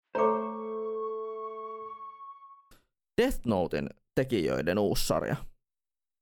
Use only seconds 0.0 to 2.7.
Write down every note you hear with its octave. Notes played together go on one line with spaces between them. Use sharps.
A3 C5 C#5 A#5 C#6 D6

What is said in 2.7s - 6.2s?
Death Notein tekijöiden uusi sarja.